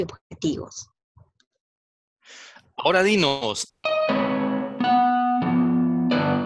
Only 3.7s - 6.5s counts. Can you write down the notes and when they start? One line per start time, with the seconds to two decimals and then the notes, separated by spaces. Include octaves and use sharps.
3.85 D#5
4.09 G#3 C4 B4 C#5
4.80 B3 F#5
5.42 F3 B3
6.11 G2 D3 B3 B4 D5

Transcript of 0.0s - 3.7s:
objetivos. Ahora dinos,